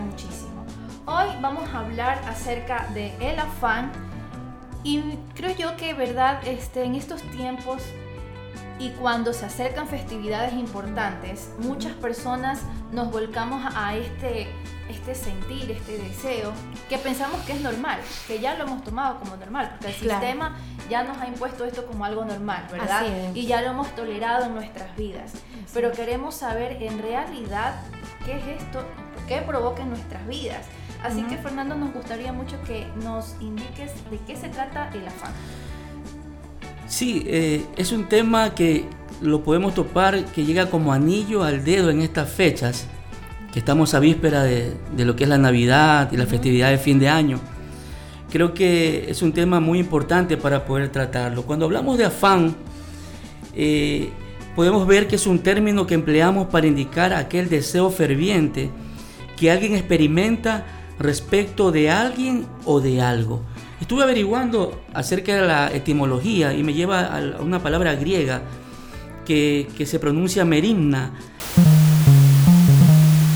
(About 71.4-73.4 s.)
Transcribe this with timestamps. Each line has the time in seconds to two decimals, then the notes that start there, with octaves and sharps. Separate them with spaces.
71.57 F3
71.65 D#3
72.07 C#3
72.47 F3
72.68 C#3
72.81 F3
72.88 D#3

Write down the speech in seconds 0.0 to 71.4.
muchísimo. Hoy vamos a hablar acerca de el afán y creo yo que verdad este, en estos tiempos y cuando se acercan festividades importantes, muchas personas nos volcamos a este, este sentir, este deseo, que pensamos que es normal, que ya lo hemos tomado como normal, porque el Claro. sistema ya nos ha impuesto esto como algo normal, ¿verdad? Así. Y ya lo hemos tolerado en nuestras vidas. Pero queremos saber en realidad qué es esto, qué provoca en nuestras vidas. Así que Fernando, nos gustaría mucho que nos indiques de qué se trata el afán. Sí, eh, es un tema que lo podemos topar, que llega como anillo al dedo en estas fechas, que estamos a víspera de, de lo que es la Navidad y la festividad de fin de año. Creo que es un tema muy importante para poder tratarlo. Cuando hablamos de afán, eh, podemos ver que es un término que empleamos para indicar aquel deseo ferviente que alguien experimenta respecto de alguien o de algo. Estuve averiguando acerca de la etimología y me lleva a una palabra griega que, que se pronuncia merimna,